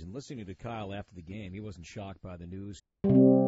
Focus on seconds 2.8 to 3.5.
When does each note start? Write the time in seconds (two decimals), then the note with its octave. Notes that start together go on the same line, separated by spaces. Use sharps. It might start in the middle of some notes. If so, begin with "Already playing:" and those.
3.04 G3
3.09 C3
3.15 C4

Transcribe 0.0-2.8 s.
And listening to Kyle after the game, he wasn't shocked by the news.